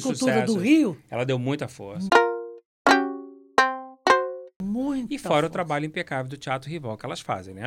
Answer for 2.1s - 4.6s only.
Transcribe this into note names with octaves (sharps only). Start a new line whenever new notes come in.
F4 A#4
C#4 F#4 G4
C4
F#4 C5